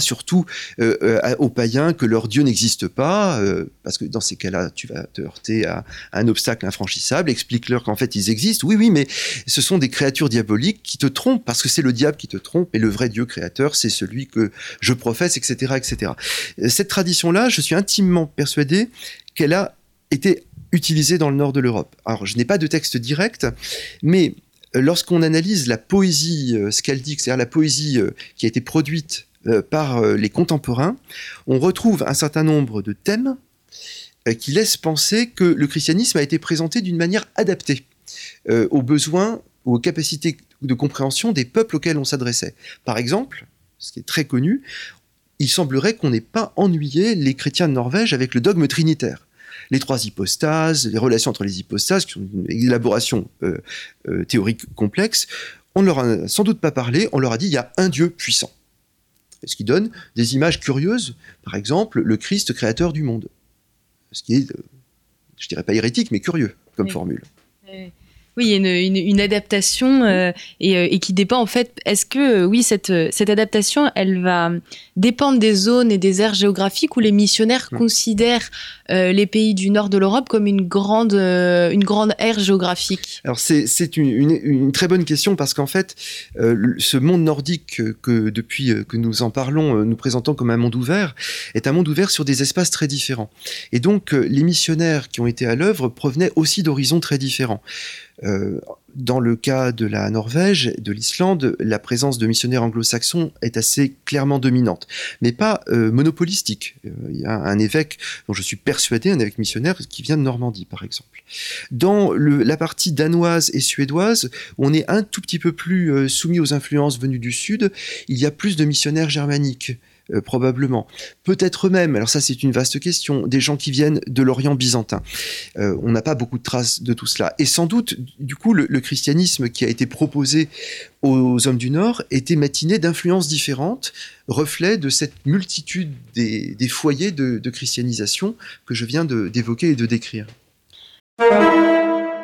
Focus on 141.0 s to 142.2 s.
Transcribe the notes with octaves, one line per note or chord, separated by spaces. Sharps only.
A#3
G#3
E4
E4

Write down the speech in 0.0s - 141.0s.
surtout euh, euh, aux païens que leur Dieu n'existe pas, parce que dans ces cas-là, tu vas te heurter à, un obstacle infranchissable. Explique-leur qu'en fait ils existent. Oui, oui, mais ce sont des créatures diaboliques qui te trompent, parce que c'est le diable qui te trompe, et le vrai Dieu créateur, c'est celui que je professe, etc., etc. Cette tradition-là, je suis intimement persuadé qu'elle a été utilisée dans le nord de l'Europe. Alors, je n'ai pas de texte direct, mais lorsqu'on analyse la poésie euh, scaldique, c'est-à-dire la poésie euh, qui a été produite euh, par les contemporains, on retrouve un certain nombre de thèmes qui laissent penser que le christianisme a été présenté d'une manière adaptée aux besoins ou aux capacités de compréhension des peuples auxquels on s'adressait. Par exemple, ce qui est très connu, il semblerait qu'on n'ait pas ennuyé les chrétiens de Norvège avec le dogme trinitaire. Les trois hypostases, les relations entre les hypostases, qui sont une élaboration euh, euh, théorique complexe, on ne leur a sans doute pas parlé, on leur a dit il y a un Dieu puissant. Ce qui donne des images curieuses, par exemple le Christ créateur du monde. Ce qui est, euh, je dirais pas hérétique, mais curieux comme formule. Oui, il y a une, adaptation euh, euh, et, qui dépend en fait. Est-ce que euh, oui, cette, cette adaptation, elle va dépendre des zones et des aires géographiques où les missionnaires mm. considèrent les pays du nord de l'Europe comme une grande, une grande aire géographique? Alors c'est une, une, très bonne question parce qu'en fait, ce monde nordique que depuis que nous en parlons, nous présentons comme un monde ouvert, est un monde ouvert sur des espaces très différents. Et donc les missionnaires qui ont été à l'œuvre provenaient aussi d'horizons très différents. Euh, dans le cas de la Norvège, de l'Islande, la présence de missionnaires anglo-saxons est assez clairement dominante, mais pas euh, monopolistique. Euh, il y a un évêque dont je suis persuadé, un évêque missionnaire qui vient de Normandie, par exemple. Dans la partie danoise et suédoise, on est un tout petit peu plus soumis aux influences venues du sud. Il y a plus de missionnaires germaniques. Euh, probablement. Peut-être même, alors ça c'est une vaste question, des gens qui viennent de l'Orient byzantin. Euh, on n'a pas beaucoup de traces de tout cela. Et sans doute, du coup, le, christianisme qui a été proposé aux hommes du Nord était matiné d'influences différentes, reflet de cette multitude des, foyers de, christianisation que je viens d'évoquer et de décrire.